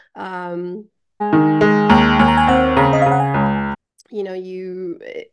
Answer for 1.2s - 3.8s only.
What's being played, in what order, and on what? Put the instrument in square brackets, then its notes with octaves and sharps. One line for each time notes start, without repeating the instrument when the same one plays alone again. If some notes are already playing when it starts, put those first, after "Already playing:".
Already playing: [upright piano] G#3 [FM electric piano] G#5
[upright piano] D#3
G#3
[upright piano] D#2 [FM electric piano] A#5
[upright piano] D#2 [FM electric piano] G#5
[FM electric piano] A#5
G#5
[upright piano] C4 [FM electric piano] F#5
[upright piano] C#3 [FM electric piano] A#5
[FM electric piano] D#5
F5
[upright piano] C#3
[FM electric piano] F#5
G#5
[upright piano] C#2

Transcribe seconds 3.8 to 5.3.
you know, you,